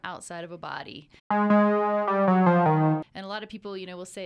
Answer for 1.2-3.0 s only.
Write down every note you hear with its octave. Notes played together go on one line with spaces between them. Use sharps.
G#3
G#3
G3
F#3
F3
D#3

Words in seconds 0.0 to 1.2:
outside of a body.